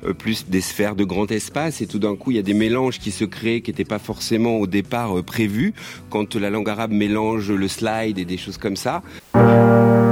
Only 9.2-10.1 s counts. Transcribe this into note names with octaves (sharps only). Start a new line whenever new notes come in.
A#2 G3 A#3